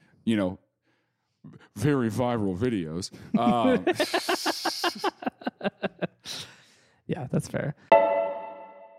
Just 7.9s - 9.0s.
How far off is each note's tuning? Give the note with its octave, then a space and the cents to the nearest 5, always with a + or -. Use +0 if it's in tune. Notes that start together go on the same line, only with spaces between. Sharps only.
C#5 +45 E5 +20 A5 +0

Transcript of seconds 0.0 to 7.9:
you know, very viral videos. Um, Yeah, that's fair.